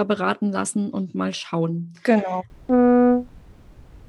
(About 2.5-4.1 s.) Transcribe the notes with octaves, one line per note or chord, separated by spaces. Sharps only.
B3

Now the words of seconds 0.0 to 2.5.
beraten lassen und mal schauen. Genau.